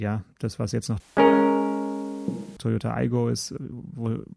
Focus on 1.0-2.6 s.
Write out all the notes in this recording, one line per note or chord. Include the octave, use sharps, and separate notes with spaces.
G#3 C#4 A#4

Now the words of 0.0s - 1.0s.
ja, das, was jetzt noch